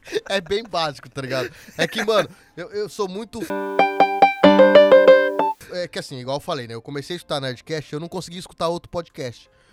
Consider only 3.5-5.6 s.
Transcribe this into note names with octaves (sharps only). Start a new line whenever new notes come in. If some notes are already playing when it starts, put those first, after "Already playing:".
Already playing: G3 D4
G5
G5
G5
G3 D4 D5
C5
D5
C5
C5
A5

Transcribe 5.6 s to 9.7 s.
É que assim, igual eu falei, né? Eu comecei a escutar Nerdcast, eu não consegui escutar outro podcast.